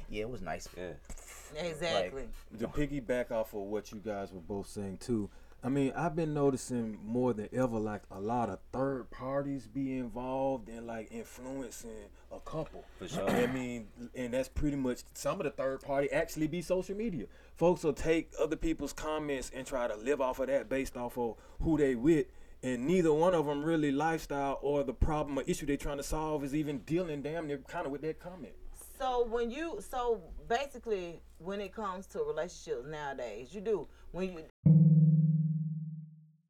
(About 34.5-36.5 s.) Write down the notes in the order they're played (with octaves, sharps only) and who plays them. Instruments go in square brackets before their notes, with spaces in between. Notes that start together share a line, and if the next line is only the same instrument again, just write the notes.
[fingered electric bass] D#3 F3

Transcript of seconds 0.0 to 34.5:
yeah. it was nice. Yeah. Exactly. To piggyback off of what you guys were both saying too, I mean, I've been noticing more than ever, like a lot of third parties be involved in like influencing a couple. For sure. I mean, and that's pretty much some of the third party actually be social media. Folks will take other people's comments and try to live off of that based off of who they with. And neither one of them really lifestyle or the problem or issue they're trying to solve is even dealing damn near kind of with that comment. So when you so basically when it comes to relationships nowadays, you do when you